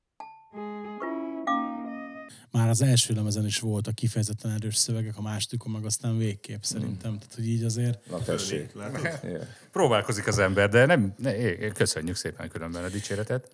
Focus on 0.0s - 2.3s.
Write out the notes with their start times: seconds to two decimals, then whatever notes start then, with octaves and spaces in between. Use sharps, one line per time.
0.20 A5
0.53 G#3 G#4
1.00 C#4 E4 F4 B4 C#6
1.47 A#3 C#4 D#4 F5 D6
1.88 D#5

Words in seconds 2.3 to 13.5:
már az első lemezen is voltak kifejezetten erős szövegek, a másodikon meg aztán végképp szerintem. Tehát, hogy így azért Na tessék. Próbálkozik az ember, de nem, ne, köszönjük szépen különben a dicséretet.